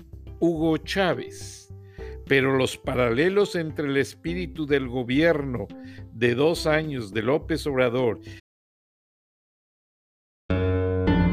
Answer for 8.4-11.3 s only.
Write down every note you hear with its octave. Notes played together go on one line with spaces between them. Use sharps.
F#2
G#1 F2 D4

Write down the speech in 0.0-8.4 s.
Hugo Chávez pero los paralelos entre el espíritu del gobierno de dos años de López Obrador